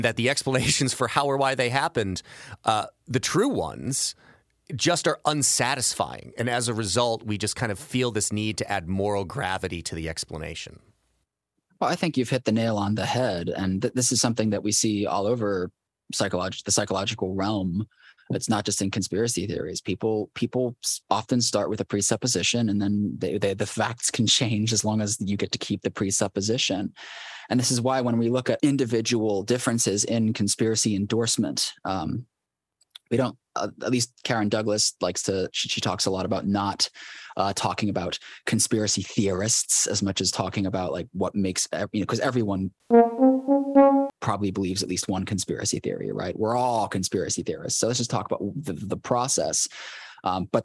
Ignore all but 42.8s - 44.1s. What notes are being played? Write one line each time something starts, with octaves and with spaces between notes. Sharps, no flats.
A#3
C4
C#4
C#4